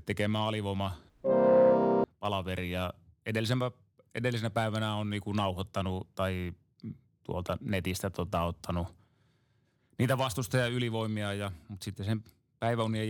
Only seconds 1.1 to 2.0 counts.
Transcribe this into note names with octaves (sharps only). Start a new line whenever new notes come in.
C3 E3 G3 A#3 C5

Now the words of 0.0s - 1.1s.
tekemään alivoima